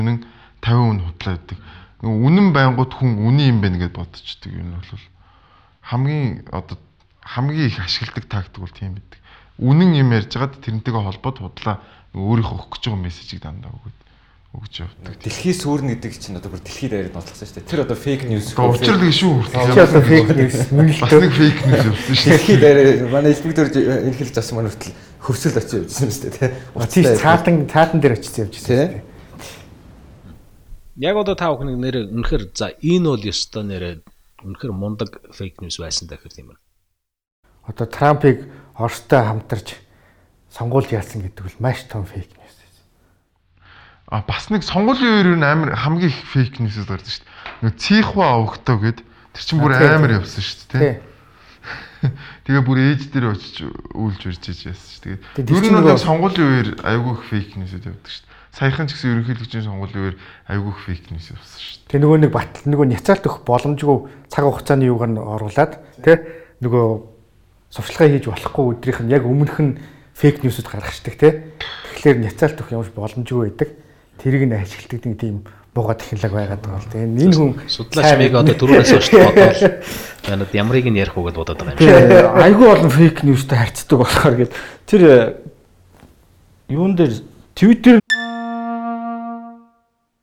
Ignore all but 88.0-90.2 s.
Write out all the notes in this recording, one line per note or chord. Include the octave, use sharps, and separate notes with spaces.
A#3 A6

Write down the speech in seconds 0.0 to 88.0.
үнэн 50% нь худлаа гэдэг. Үнэн байнгут хүн үнэн юм байна гэж бодчихдөг юм бол хамгийн одоо хамгийн их ашигладаг тактик бол тийм байдаг. Үнэн юм ярьж байгаад тэрнтэйгээ холбоод худлаа өөрийнхөө өгөх гэж байгаа мессежийг дандаа өгöd өгч явдаг. Дэлхий сүрнэ гэдэг чинь одоо бүр дэлхийд яриад нотлогсон шүү дээ. Тэр одоо фейк ньюс. Учир л шүү. Тэр одоо фейк ньюс. Бас нэг фейк ньюс явсан шүү. Дэлхийд яриад манай инспектор энэ хэлж авсан маань хүртэл хөвсөл очиж явжсэн шүү дээ. Утас цаатан цаатан дээр очиж явжсэн. Тийм. Яг одоо та бүхний нэр үнэхэр за энэ бол ёстой нэрээ үнэхэр мундаг фейк ньюс байсан дахир тийм байна. Одоо Трампыг Оростой хамтарч сонгуульд яасан гэдэг бол маш том фейк ньюс. А бас нэг сонгуулийн үеэр амар хамгийн их фейк ньюс гардаг шүү дээ. Нэг цихва өгтөө гэд тэр чинь бүр амар явсан шүү дээ. Тэгээ бүр ээж дээр очиж үйлж иж яасан шүү дээ. Ер нь нэг сонгуулийн үеэр айгүй их фейк ньюсуд явдаг шүү дээ. Саяхан ч гэсэн ерөнхийлөгчийн сонгуулийн үеэр айгүй их фейк ньюс явсан шүү дээ. Тэгээ нөгөө нэг батал нөгөө няцаалт өгөх боломжгүй цаг хугацааны юугаар нь оруулаад тий нөгөө сурчлагаа хийж болохгүй өдрийнх нь яг өмнөх нь фейк ньюсуд гаргахдаг тий. Тэгэхээр няцаалт өгөх ямар боломжгүй байдаг тэрийг нь ашигладаг нэг тийм бууга технологи байгаад байгаа л тийм энэ хүн судлаач мэг одоо түрүүнээс хойш бодволянад ямрыг нь ярих уу гэж бодоод байгаа юм шиг. Айгүй олон фейк ньюстэй харьцдаг болохоор гээд тэр юун дээр Twitter